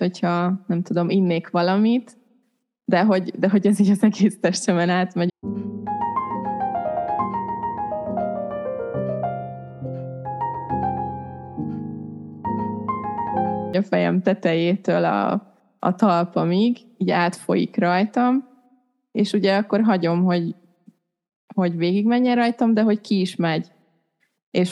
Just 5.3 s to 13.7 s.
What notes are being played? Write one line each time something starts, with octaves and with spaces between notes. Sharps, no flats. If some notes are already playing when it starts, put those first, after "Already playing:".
G#2 G3 A#3
G#5
A#5
C6
A#2 G3 C4 A#5
G#5
G5
F5
D#5
F5
G#5
A#2 G3 A#3 C6
A#5
A#5
A#5
G#5
D#5
A#2 G3 C4 D#5
F5
D#5
D5
D5
C5
A#4
C3 G3 C4 D5
D#5
F5
C3 F3 C4
G#5
A#5
A#5
F2 C3 G3 C4 G#5
G5
G#5
G#2 D#3 A#3
G#2 F3 A#3 A#5
A#5
C6
G#5
A#5
G#5
G#2 F3 G#3 C4 G5
G#5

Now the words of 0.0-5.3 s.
hogyha, nem tudom, innék valamit, de hogy, de hogy ez így az egész testemen átmegy